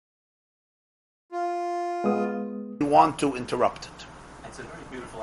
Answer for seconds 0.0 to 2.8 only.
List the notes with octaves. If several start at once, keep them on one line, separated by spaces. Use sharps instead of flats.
F4
G#3 B3 D#6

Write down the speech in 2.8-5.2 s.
want to interrupt it. It's a very beautiful